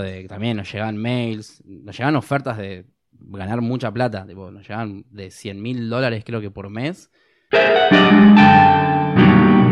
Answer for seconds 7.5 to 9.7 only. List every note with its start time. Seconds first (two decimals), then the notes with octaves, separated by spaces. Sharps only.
7.53 G#4 A#4 C5 E5
7.76 F#5
7.91 F#3 D4 G4 D5 D#5
8.10 G#3 D4
8.37 F#2 D3 G5 A5
9.16 B2 D3 D#3 F#3 G3 A#3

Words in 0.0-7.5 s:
de que también nos llegan mails, nos llegan ofertas de ganar mucha plata, tipo, nos llegan de 100 mil dólares creo que por mes,